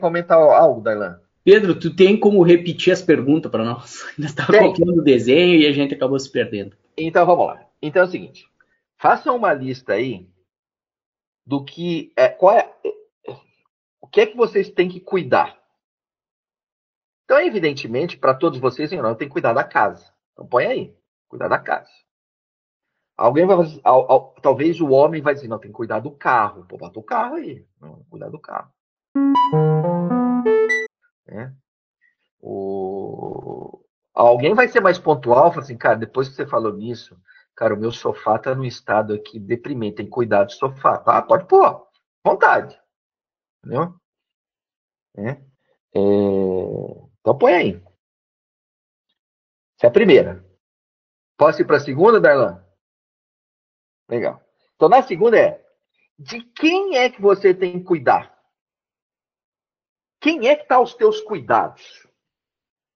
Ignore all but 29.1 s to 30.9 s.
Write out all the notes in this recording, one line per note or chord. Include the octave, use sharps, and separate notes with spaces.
C#4
B5
D#3
F3
B3
A4
B6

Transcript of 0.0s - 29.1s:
comentar algo, Darlan? Pedro, tu tem como repetir as perguntas para nós? Ainda estava copiando o desenho e a gente acabou se perdendo. Então vamos lá. Então é o seguinte: faça uma lista aí do que é, qual é, o que é que vocês têm que cuidar. Então, evidentemente, para todos vocês, não, tem que cuidar da casa. Então põe aí, cuidar da casa. Alguém vai fazer, talvez o homem vai dizer, não, tem que cuidar do carro. Pô, bota o carro aí, não, cuidar do carro.